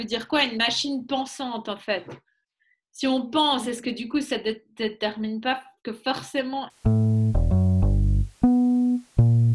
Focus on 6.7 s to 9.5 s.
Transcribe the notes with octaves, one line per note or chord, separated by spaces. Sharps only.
A2
E1
F#2
G1
B3
A#2